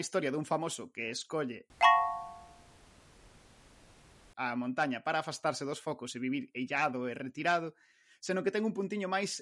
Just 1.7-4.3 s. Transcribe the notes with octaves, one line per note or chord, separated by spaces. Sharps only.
F5 F#5 A5 B5 C#6 A#6